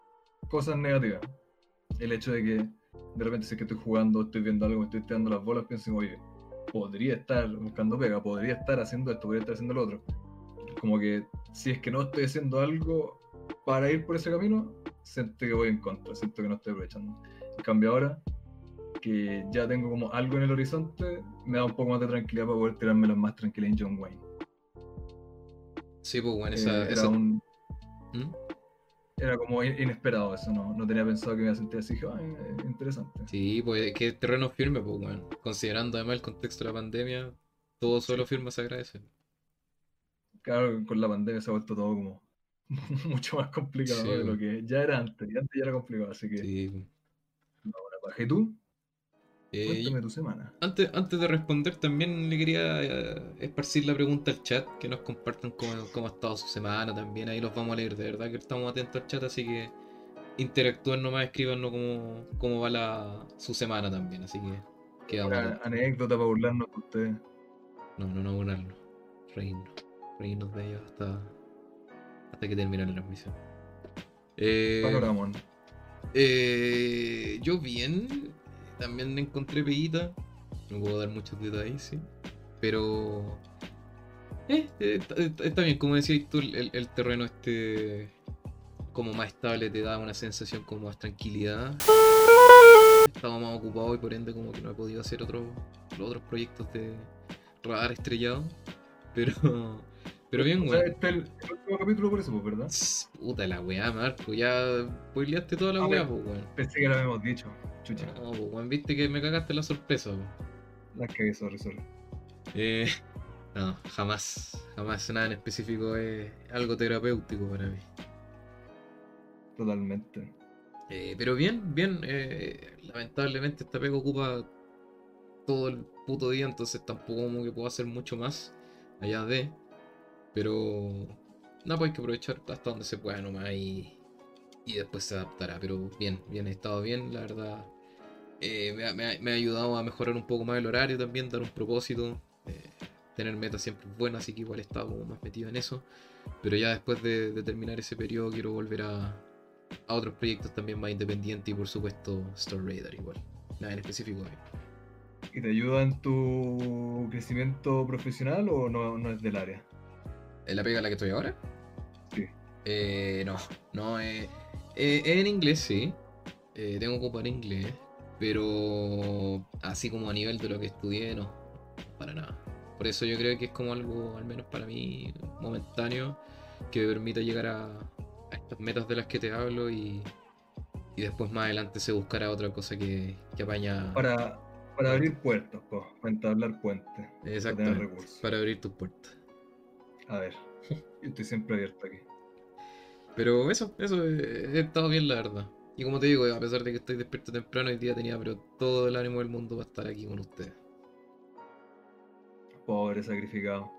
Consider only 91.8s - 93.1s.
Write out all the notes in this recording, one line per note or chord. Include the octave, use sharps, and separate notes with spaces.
A4
A#4
B4
B4
A#4
A4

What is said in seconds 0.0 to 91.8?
cosas negativas. El hecho de que de repente si es que estoy jugando, estoy viendo algo, me estoy tirando las bolas, pienso, oye, podría estar buscando pega, podría estar haciendo esto, podría estar haciendo lo otro. Como que si es que no estoy haciendo algo para ir por ese camino, siento que voy en contra, siento que no estoy aprovechando. En cambio ahora, que ya tengo como algo en el horizonte, me da un poco más de tranquilidad para poder tirármelo más tranquila en John Wayne. Sí, pues, bueno, Eh, esa... era, esa- un, ¿Mm? era como in- inesperado eso, no, no tenía pensado que me iba a sentir así, dije, "Ay, eh, interesante. Sí, pues es que terreno firme, pues, bueno. Considerando además el contexto de la pandemia, todo suelo firme se agradece. Claro, con la pandemia se ha vuelto todo como mucho más complicado Sí, de lo bueno. que ya era antes, y antes ya era complicado, así que Sí. pues. ahora paja. ¿Y tú? Eh, Cuéntame tu semana. Antes, antes de responder, también le quería eh, esparcir la pregunta al chat, que nos compartan cómo, cómo ha estado su semana también, ahí los vamos a leer, de verdad que estamos atentos al chat, así que interactúen nomás, escríbanos cómo, cómo va la, su semana también, así que quedamos Una anécdota para burlarnos de ustedes. No, no, no burlarnos, reírnos, reírnos de ellos hasta, hasta que termine la transmisión. Eh. Eh, yo bien, también encontré peguita. No puedo dar muchos detalles, sí. Pero. Eh, eh, está, bien, como decías tú, el, terreno este como más estable te da una sensación como más tranquilidad.